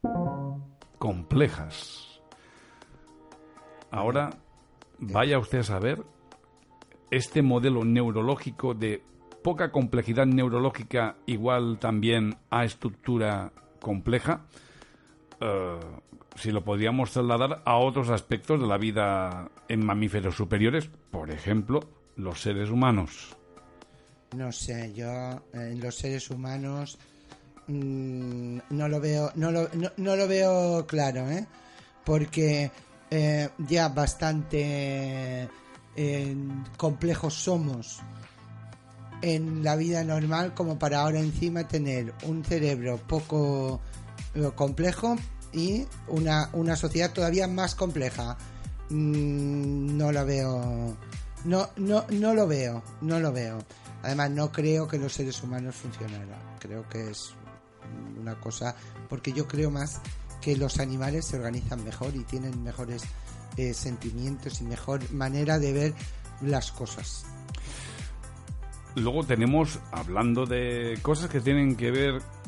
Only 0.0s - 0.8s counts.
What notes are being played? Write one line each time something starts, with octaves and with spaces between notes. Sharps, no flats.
A#3
F3
C#3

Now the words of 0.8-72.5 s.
complejas. Ahora, vaya usted a saber este modelo neurológico de poca complejidad neurológica igual también a estructura compleja, eh, si lo podríamos trasladar a otros aspectos de la vida en mamíferos superiores, por ejemplo, los seres humanos. No sé, yo eh, en los seres humanos mm, no lo veo, no lo, no, lo veo claro, ¿eh? Porque eh, ya bastante eh, complejos somos en la vida normal como para ahora encima tener un cerebro poco complejo y una, una sociedad todavía más compleja. Mm, no lo veo. No, no, no lo veo, no lo veo. Además, no creo que los seres humanos funcionaran. Creo que es una cosa, porque yo creo más que los animales se organizan mejor y tienen mejores eh, sentimientos y mejor manera de ver las cosas. Luego tenemos, hablando de cosas que tienen que ver